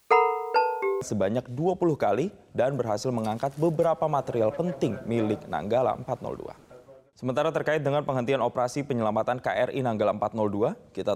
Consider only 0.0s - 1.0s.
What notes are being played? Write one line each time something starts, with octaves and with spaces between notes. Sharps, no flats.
A4 A#4 F#5 A#5 B5
B4 A5
G4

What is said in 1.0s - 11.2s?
sebanyak 20 kali dan berhasil mengangkat beberapa material penting milik Nanggala 402. Sementara terkait dengan penghentian operasi penyelamatan KRI Nanggala 402, kita